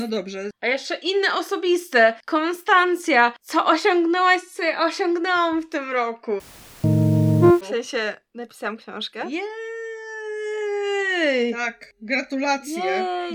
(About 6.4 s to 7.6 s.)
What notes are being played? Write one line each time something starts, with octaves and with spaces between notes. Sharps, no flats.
A2 D#3
F4